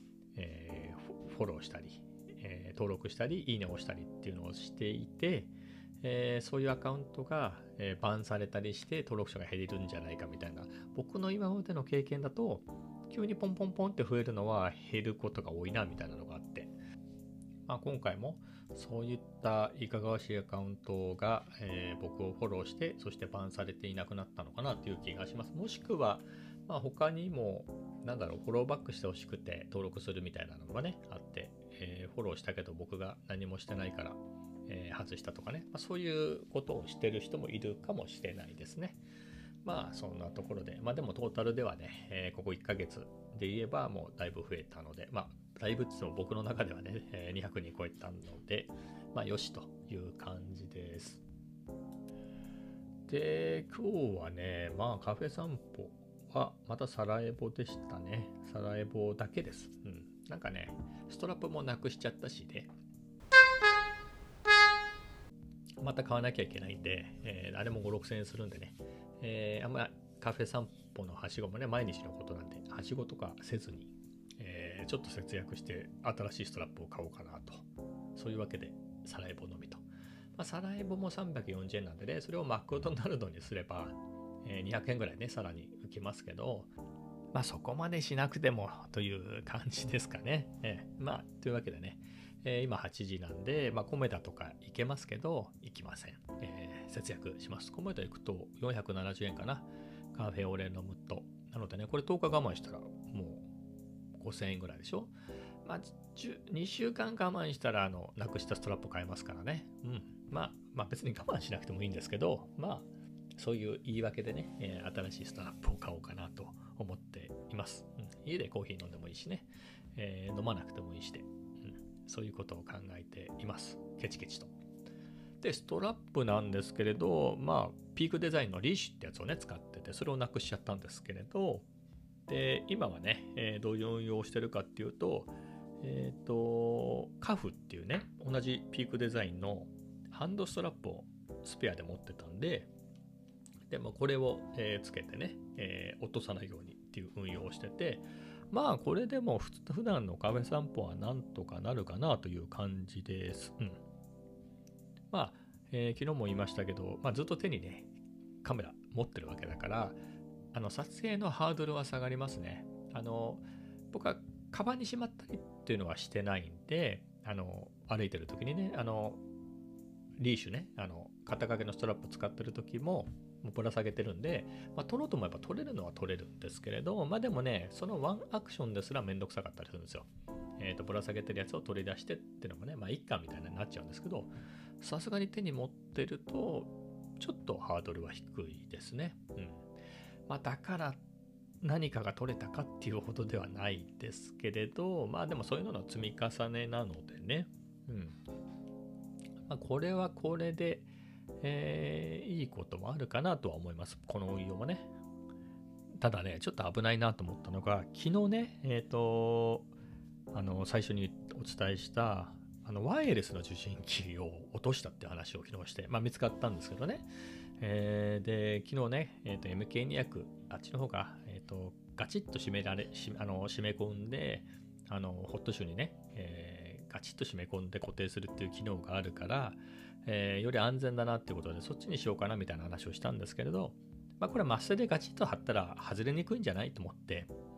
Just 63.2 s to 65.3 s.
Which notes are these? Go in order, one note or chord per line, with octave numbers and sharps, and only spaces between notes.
C5
G#4
G#4